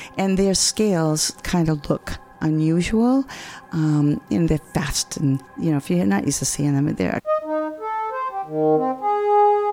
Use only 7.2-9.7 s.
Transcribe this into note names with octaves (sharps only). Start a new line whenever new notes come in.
D#5
D#4
A4
C5
G4
D#3
C4
G#4